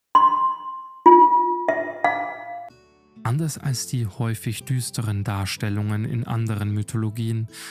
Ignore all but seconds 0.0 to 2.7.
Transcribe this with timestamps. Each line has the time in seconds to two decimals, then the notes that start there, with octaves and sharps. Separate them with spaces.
0.15 C6
1.06 F4
1.68 E5
2.04 F5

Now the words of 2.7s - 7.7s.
Anders als die häufig düsteren Darstellungen in anderen Mythologien